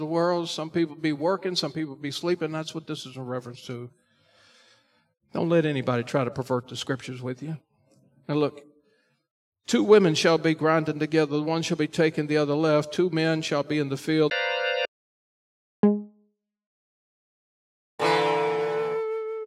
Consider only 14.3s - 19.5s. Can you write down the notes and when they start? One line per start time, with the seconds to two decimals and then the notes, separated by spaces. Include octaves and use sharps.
14.31 B4 C5 D5 F5 A#5
15.83 G#3
17.99 A#2 D3 E3 A4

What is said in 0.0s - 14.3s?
world. Some people be working. Some people be sleeping. That's what this is in reference to. Don't let anybody try to pervert the scriptures with you. Now look, two women shall be grinding together. The one shall be taken, the other left. Two men shall be in the field.